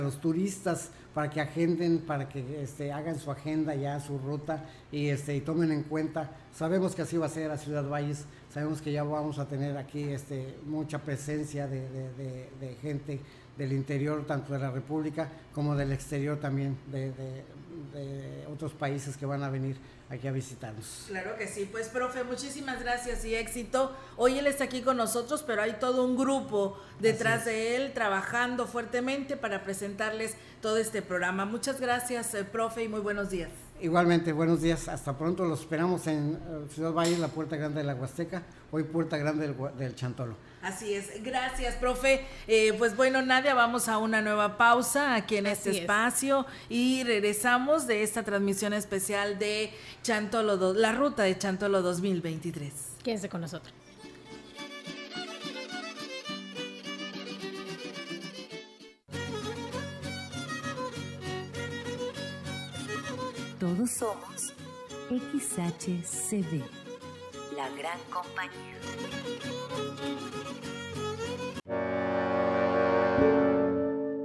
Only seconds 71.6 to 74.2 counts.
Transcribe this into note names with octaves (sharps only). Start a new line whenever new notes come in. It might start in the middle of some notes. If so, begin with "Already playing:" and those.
F#2 A#2 D5
C#4 A4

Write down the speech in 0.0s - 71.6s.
a los turistas para que agenden, para que este, hagan su agenda ya, su ruta y, este, y tomen en cuenta. Sabemos que así va a ser a Ciudad Valles, sabemos que ya vamos a tener aquí este, mucha presencia de, de gente del interior, tanto de la República como del exterior también, de, otros países que van a venir aquí a visitarnos. Claro que sí, pues profe, muchísimas gracias y éxito. Hoy él está aquí con nosotros, pero hay todo un grupo detrás de él trabajando fuertemente para presentarles todo este programa. Muchas gracias, eh, profe, y muy buenos días. Igualmente, buenos días. Hasta pronto. Los esperamos en eh, Ciudad Valle, la Puerta Grande de la Huasteca, hoy Puerta Grande del, Chantolo. Así es. Gracias, profe. Eh, pues bueno, Nadia, vamos a una nueva pausa aquí en este espacio y regresamos de esta transmisión especial de Chantolo, la ruta de Chantolo 2023. Quédense con nosotros. Todos somos XHCD, la gran compañía.